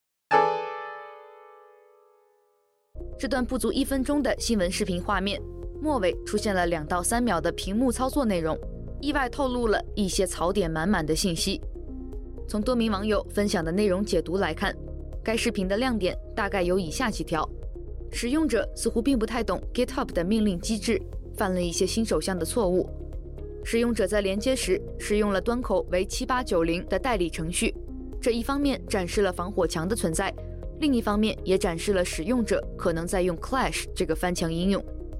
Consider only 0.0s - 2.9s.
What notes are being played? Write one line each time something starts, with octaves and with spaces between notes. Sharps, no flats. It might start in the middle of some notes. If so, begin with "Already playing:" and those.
G#4 A4 B4 D5 G#5 A5